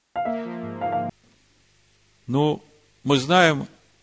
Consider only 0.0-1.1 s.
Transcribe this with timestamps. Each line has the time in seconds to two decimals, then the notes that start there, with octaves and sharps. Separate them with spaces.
0.16 F5
0.25 A#3 E5
0.45 F3
0.62 G#2
0.81 G#2 F5
0.92 F5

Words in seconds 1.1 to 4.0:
Но мы знаем,